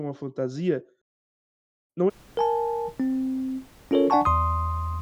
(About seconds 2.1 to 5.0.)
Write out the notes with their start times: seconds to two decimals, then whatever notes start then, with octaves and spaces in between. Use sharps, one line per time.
2.37 A#4 G#5 A5
3.00 C4
3.91 C#4 F4 A4 A#4 C#5
4.10 D4 D5 F#5 G#5 A5 C#6
4.25 E2 C6 D#6